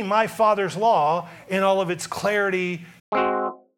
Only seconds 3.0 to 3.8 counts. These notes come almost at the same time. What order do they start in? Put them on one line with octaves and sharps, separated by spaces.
G#3 C4 F#4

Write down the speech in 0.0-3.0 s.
my Father's law in all of its clarity